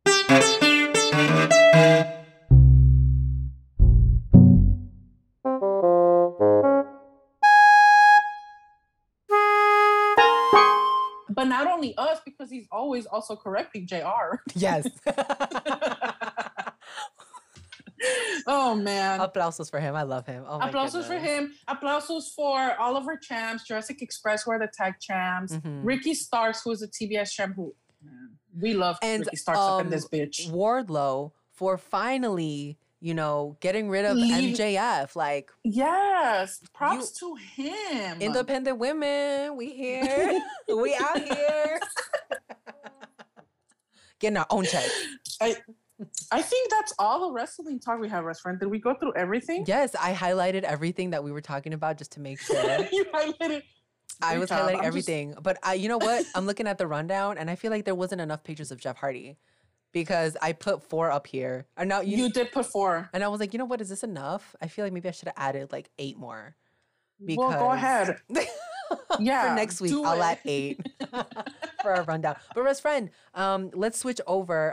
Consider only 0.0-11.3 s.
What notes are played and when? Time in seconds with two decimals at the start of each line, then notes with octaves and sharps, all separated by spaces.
0.06 G4
0.29 C3
0.41 A4
0.61 D4
0.94 A4
1.12 D3
1.28 D#2
1.51 E5
1.73 D#3
2.51 C2 C3
3.79 F1 A#1
4.33 G2 C3 F#3 B3
4.55 F#1
5.45 C4
5.61 G3
5.83 F3
6.40 G#2
6.63 C#4
7.43 G#5
9.30 G#4
10.17 A#4 G#5 A#5 C6
10.53 G#4 G5 C#6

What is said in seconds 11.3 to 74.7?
But not only us, because he's always also correcting JR. yes oh, man. Applausos for him. I love him. Oh Applausos for him. Applausos for all of our champs. Jurassic Express, who are the tag champs. Mhm. Ricky Starks, who is a TBS champ. Who man, we love And Ricky Starks up in um, this bitch. Wardlow for finally, you know, getting rid of Leave- MJF. Like Yes, props to him. independent women, we here, we out here, getting our own check. I, I think that's all the wrestling talk we have, restaurant. Did we go through everything? Yes, I highlighted everything that we were talking about just to make sure. you highlighted. I was job. highlighting I'm just- everything, but I, you know what? I'm looking at the rundown, and I feel like there wasn't enough pictures of Jeff Hardy. because I put four up here. And now you, You did put four. and I was like, you know what? Is this enough? I feel like maybe I should have added like eight more. Because Well, go ahead. Yeah. for next week, I'll it. add eight for our rundown. But best friend, um, let's switch over.